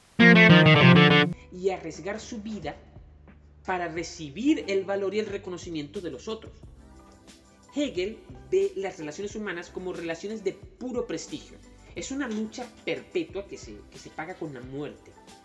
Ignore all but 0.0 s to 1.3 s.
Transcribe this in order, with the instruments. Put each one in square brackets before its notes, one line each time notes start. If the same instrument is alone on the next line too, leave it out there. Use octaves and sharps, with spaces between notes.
[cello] F3 [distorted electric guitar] A#3
[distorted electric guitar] A3
[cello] D#3 [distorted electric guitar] F3
[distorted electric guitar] D#3
D3
[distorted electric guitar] C3 [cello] F3
[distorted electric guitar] D3
D3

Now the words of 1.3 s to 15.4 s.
y arriesgar su vida para recibir el valor y el reconocimiento de los otros. Hegel ve las relaciones humanas como relaciones de puro prestigio. Es una lucha perpetua que se, se paga con la muerte